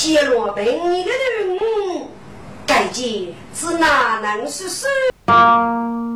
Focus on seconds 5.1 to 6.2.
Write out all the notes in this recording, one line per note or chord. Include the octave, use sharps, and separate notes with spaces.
A#3